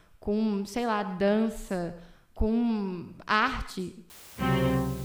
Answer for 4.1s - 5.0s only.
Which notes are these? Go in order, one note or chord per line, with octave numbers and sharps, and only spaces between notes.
C#2 C3 F#3 C4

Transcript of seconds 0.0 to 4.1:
com, sei lá, dança, com arte,